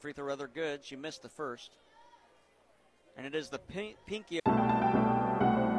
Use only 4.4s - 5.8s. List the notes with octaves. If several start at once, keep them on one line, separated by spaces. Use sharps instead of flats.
C2 B2 A3 A5
G5
A5
G5
C2 B2 A3
C2 B2 A3 F#5
C5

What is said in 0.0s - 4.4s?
free throw rather good. She missed the first. And it is the pinky